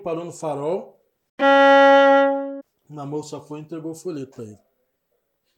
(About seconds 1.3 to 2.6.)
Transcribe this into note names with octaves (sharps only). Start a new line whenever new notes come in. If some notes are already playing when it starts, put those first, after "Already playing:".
C#4